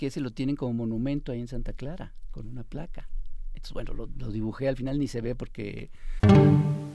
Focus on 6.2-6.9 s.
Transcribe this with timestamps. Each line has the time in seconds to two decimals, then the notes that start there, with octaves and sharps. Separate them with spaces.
6.23 G#2
6.29 G3
6.35 D3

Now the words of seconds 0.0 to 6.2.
que ese lo tienen como monumento ahí en Santa Clara, con una placa. Entonces, bueno, lo, lo dibujé, al final ni se ve porque